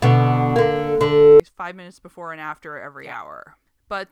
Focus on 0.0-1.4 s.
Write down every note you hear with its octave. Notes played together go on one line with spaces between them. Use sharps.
B2 D3
D3 A#3
D3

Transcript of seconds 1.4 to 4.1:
it's five minutes before and after every hour. But